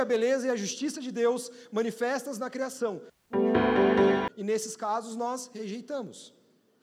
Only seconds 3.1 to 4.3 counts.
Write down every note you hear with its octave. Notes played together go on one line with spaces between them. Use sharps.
G3 A3 B3
D2
G3
G3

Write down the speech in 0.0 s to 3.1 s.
a beleza e a justiça de Deus manifestas na criação.